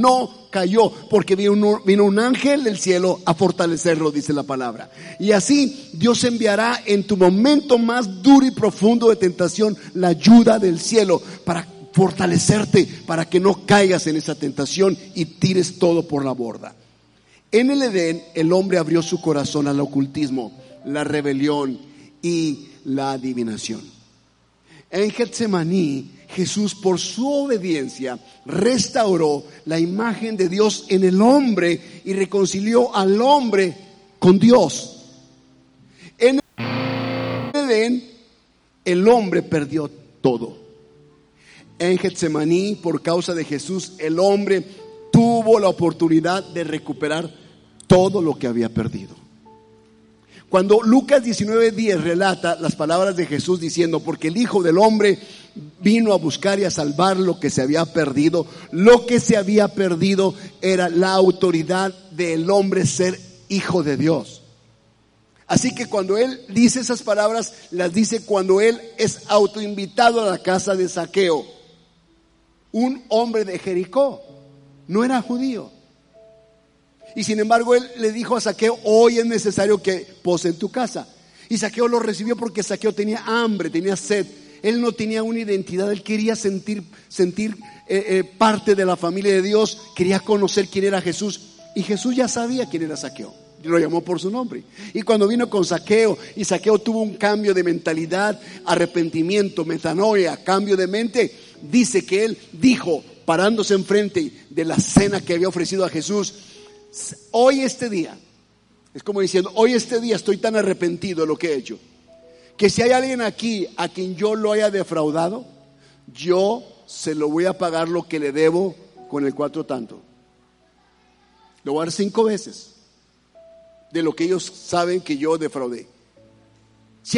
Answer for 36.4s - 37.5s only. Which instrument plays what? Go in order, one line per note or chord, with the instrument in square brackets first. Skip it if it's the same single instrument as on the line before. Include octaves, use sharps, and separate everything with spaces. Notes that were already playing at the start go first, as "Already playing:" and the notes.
[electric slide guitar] A#2 C4